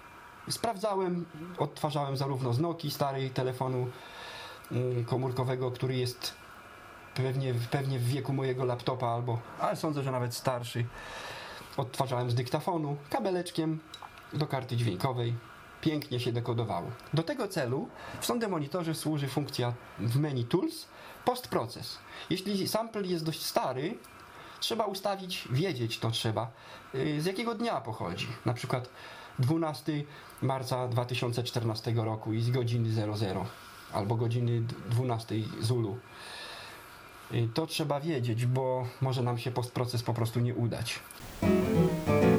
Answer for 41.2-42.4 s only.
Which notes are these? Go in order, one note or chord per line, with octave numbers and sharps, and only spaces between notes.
F#3 G#3 C#4 E4
C3 A3
E3 F#3
D#4
G#2 D3 A4 D5
A#2 F3 A3 B3 C#4 F#4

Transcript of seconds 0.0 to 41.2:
Sprawdzałem, odtwarzałem zarówno z Nokii starej telefonu mm, komórkowego, który jest pewnie, pewnie w wieku mojego laptopa albo, ale sądzę, że nawet starszy. Odtwarzałem z dyktafonu, kabeleczkiem do karty dźwiękowej. Pięknie się dekodowało. Do tego celu w sondę monitorze służy funkcja w menu Tools Postproces. Jeśli sample jest dość stary, trzeba ustawić, wiedzieć to trzeba, yy, z jakiego dnia pochodzi. Na przykład 12 marca 2014 roku i z godziny 00 albo godziny 12 Zulu. To trzeba wiedzieć, bo może nam się postproces po prostu nie udać.